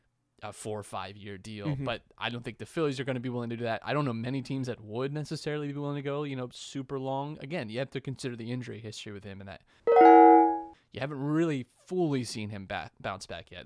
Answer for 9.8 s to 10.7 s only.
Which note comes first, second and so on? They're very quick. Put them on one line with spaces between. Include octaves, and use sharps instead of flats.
A#4 C#5 F#5 E4 G#5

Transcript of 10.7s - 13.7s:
you haven't really fully seen him back, bounce back yet.